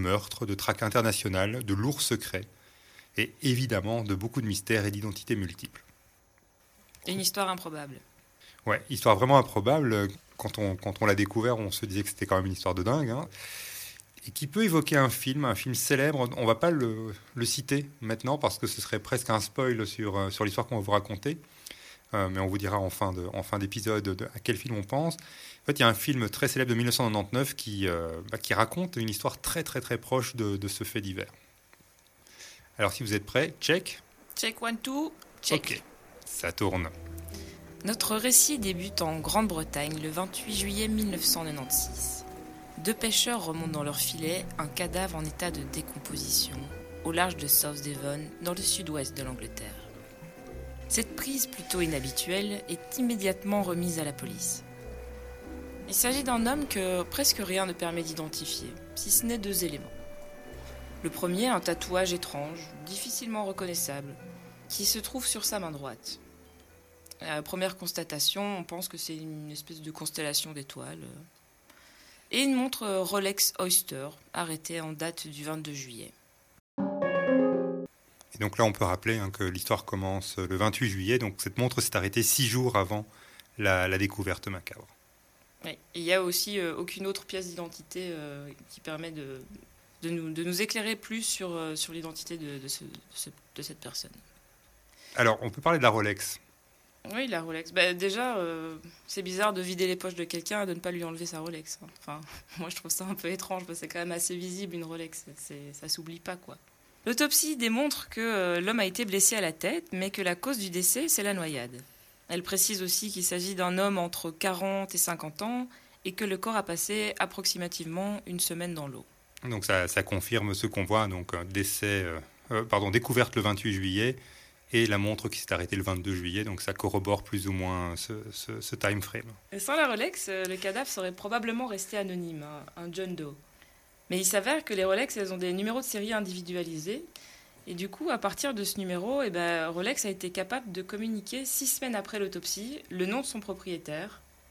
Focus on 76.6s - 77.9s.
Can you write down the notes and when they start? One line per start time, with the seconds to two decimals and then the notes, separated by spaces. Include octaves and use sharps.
76.78 G3 C#4
77.02 F3 C#5
77.15 C#5
77.27 C4 C5
77.39 G#4
77.52 F3 G4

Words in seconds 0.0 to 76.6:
meurtres, de traques internationales, de lourds secrets, et évidemment de beaucoup de mystères et d'identités multiples. Une histoire improbable. Ouais, histoire vraiment improbable. Quand on, quand on l'a découvert, on se disait que c'était quand même une histoire de dingue. Hein. Et qui peut évoquer un film, un film célèbre? On va pas le, le, citer maintenant parce que ce serait presque un spoil sur, sur l'histoire qu'on va vous raconter. Euh, mais on vous dira en fin, de, en fin d'épisode à quel film on pense. En fait, il y a un film très célèbre de 1999 qui, euh, bah, qui raconte une histoire très très très proche de, de, ce fait divers. Alors si vous êtes prêts, check. Check one, two, check. Ça tourne. Notre récit débute en Grande-Bretagne le 28 juillet 1996. Deux pêcheurs remontent dans leur filet un cadavre en état de décomposition au large de South Devon, dans le sud-ouest de l'Angleterre. Cette prise plutôt inhabituelle est immédiatement remise à la police. Il s'agit d'un homme que presque rien ne permet d'identifier, si ce n'est deux éléments. Le premier, un tatouage étrange, difficilement reconnaissable, qui se trouve sur sa main droite. La première constatation, on pense que c'est une espèce de constellation d'étoiles. Et une montre Rolex Oyster, arrêtée en date du 22 juillet.